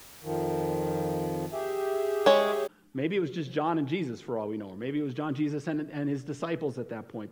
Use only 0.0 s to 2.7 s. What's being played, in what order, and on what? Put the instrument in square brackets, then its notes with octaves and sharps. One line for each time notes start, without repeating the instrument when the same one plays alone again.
[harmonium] F2 D#3 F3
G4 G#4 E5
[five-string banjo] G#3 C#5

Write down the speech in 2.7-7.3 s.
Maybe it was just John and Jesus, for all we know, or maybe it was John, Jesus, and, and his disciples at that point.